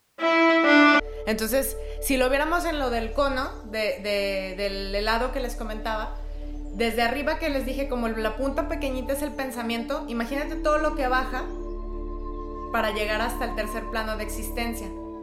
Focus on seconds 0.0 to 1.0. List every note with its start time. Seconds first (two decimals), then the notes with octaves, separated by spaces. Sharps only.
0.20 E4
0.64 D4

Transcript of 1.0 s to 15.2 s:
Entonces, si lo viéramos en lo del cono, de- de- del helado que les comentaba, desde arriba que les dije, como la punta pequeñita es el pensamiento, imagínate todo lo que baja para llegar hasta el tercer plano de existencia.